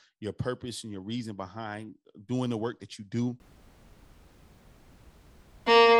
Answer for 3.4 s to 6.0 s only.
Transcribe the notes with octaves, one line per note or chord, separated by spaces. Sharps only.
A#3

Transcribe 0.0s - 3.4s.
your purpose and your reason behind doing the work that you do.